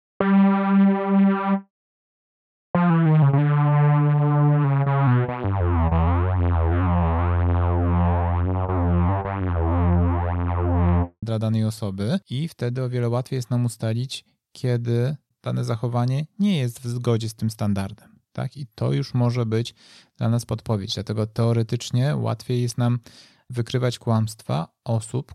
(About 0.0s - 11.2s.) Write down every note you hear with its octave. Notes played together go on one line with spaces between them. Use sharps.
G3
F3
E3
D#3
C#3
C#3
D3
C#3
C#3
B2
B2
G2
F2
E2
E2
F2
F#2
F2
E2
F2
F#2
F2
E2
F2
F#2
F#2
F2
G2
G2
F#2
F2
E2
F2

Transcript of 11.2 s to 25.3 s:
dla danej osoby, i wtedy o wiele łatwiej jest nam ustalić, kiedy dane zachowanie nie jest w zgodzie z tym standardem. Tak? I to już może być dla nas podpowiedź. Dlatego teoretycznie łatwiej jest nam wykrywać kłamstwa osób,